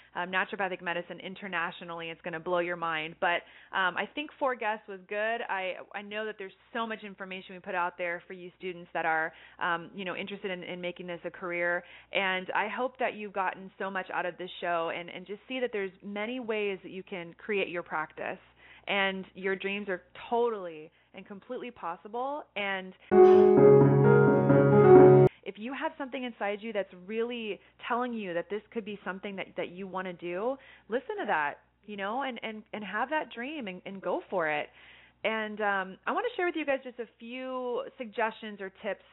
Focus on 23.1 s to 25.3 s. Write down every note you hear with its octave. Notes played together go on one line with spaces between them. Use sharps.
G#3 F#4
G#3
C#3 G#4
C#3
G#3 A#4
C#3
C#3
G#3 G#4
F#4
C#3 D#4